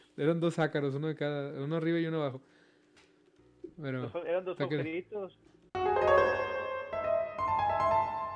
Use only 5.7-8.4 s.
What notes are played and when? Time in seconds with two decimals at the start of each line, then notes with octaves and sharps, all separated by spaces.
5.75 F#4
5.85 G#4
5.96 C5
6.01 D#5
6.07 C#5
6.18 C5
6.93 E5
7.04 D#5
7.39 C6
7.48 A5
7.59 G#5
7.69 E5
7.80 C6
7.91 A5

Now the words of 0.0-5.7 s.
Eran dos ácaros, uno de cada, uno arriba y uno abajo. Pero Eran dos agujeritos.